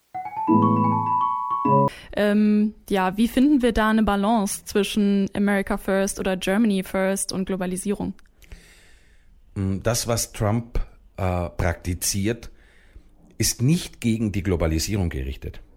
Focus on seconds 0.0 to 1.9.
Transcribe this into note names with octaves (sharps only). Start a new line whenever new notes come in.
F#5
G#5
A5
A2 E3 G#3 B3 B5
C#6
B5
G#5
A5
B5
C#6
C#6
C#3 G#3 C#4 G#4 C#5 B5